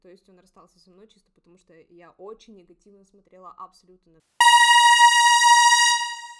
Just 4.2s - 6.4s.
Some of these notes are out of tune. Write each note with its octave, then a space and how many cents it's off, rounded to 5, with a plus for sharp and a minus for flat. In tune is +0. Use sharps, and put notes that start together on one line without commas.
A#5 +35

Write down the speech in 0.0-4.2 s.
То есть он расстался со мной чисто потому, что я очень негативно смотрела абсолютно на